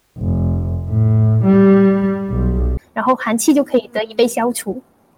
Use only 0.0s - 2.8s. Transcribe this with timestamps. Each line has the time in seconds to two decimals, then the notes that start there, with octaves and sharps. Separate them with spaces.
0.18 F1
0.88 A2
1.44 G3
2.29 B1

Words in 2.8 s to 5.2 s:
然后寒气就可以得以被消除。